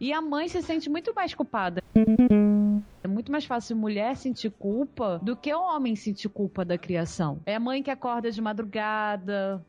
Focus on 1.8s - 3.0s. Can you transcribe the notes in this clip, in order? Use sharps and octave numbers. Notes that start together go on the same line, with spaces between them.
A3
A3
B3
G#3